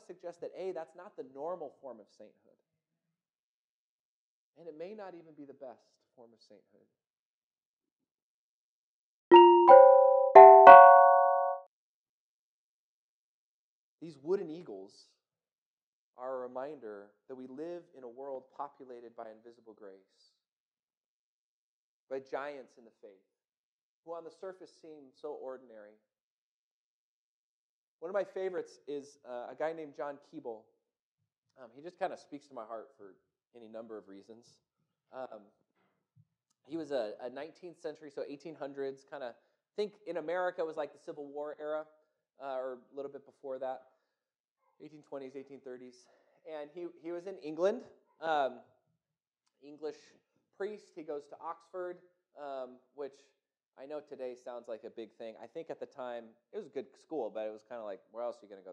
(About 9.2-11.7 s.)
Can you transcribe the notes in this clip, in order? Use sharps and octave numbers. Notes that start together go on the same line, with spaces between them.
F4 A#5 F7
C5 C#5 G5 B5
G4 E5 F#5 A5
C#5 F5 F#5 A#5 C#6 F#6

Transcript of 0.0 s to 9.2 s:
suggest that A, that's not the normal form of sainthood. And it may not even be the best form of sainthood.